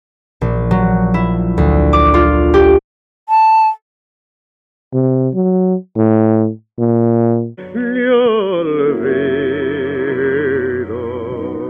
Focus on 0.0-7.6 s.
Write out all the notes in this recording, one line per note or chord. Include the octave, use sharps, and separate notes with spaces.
A#1
F#3
E4
D2
D6
F4
G4
A5
C3
F#3
A2
A#2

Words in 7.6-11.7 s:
ni olvido.